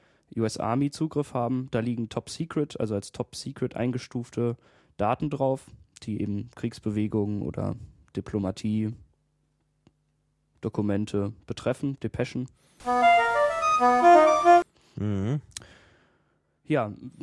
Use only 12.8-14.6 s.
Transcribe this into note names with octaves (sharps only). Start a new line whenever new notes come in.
B3
F5
A#4
D5
E5
D#6
B3
F4
D#4
D6
F4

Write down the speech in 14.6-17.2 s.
Mhm. Ja,